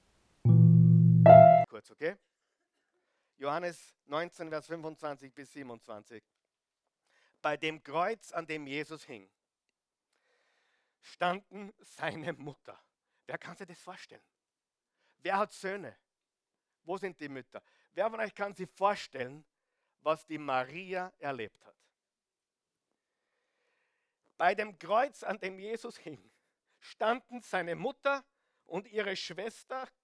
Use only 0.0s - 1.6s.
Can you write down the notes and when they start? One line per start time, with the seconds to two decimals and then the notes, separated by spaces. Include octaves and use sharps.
0.45 A#2 E3
1.26 E5 F5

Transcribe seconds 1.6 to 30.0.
kurz, okay? Johannes 19, Vers 25 bis 27. Bei dem Kreuz, an dem Jesus hing, standen seine Mutter. Wer kann sich das vorstellen? Wer hat Söhne? Wo sind die Mütter? Wer von euch kann sich vorstellen, was die Maria erlebt hat? Bei dem Kreuz, an dem Jesus hing, standen seine Mutter und ihre Schwester